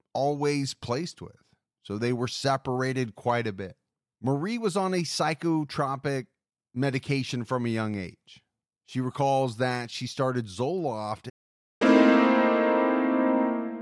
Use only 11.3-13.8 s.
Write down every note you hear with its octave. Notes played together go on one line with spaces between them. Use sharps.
A3 A#3 C4 D#4 E4 C5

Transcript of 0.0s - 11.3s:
always placed with. So they were separated quite a bit. Marie was on a psychotropic medication from a young age. She recalls that she started Zoloft